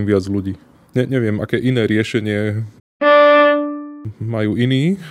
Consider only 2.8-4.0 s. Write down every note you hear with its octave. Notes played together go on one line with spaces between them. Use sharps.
D4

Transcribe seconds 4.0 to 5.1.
majú iní,